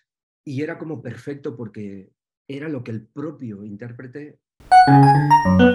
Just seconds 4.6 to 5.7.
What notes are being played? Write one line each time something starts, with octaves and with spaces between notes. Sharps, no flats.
F#5
C#3
G#5
D3
A#5
F#2
B3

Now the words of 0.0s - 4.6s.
Y era como perfecto porque era lo que el propio intérprete